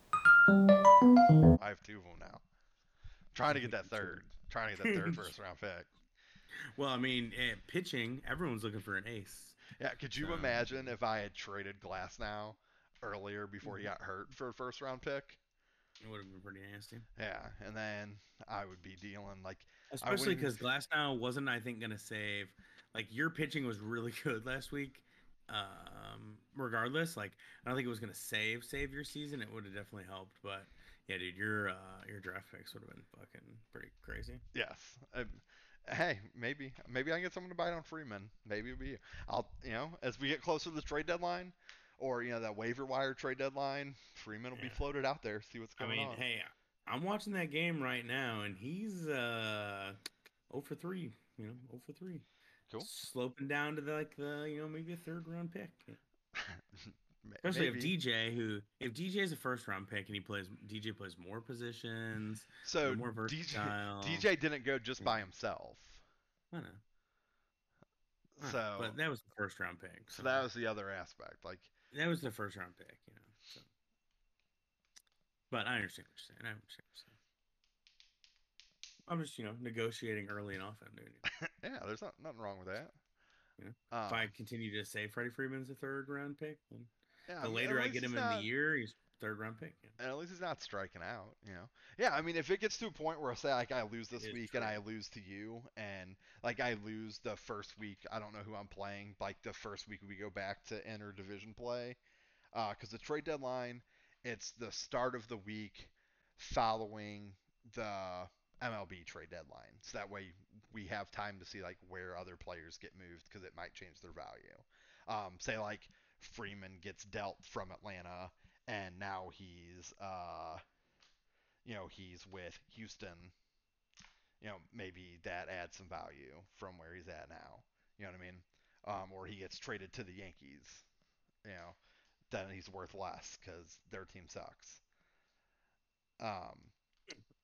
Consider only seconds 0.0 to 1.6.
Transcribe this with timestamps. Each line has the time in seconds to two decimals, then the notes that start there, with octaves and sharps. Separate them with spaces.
0.13 D#6
0.25 F6
0.48 G3
0.69 D5
0.85 B5
1.02 B3
1.17 F5
1.29 D#3
1.43 E2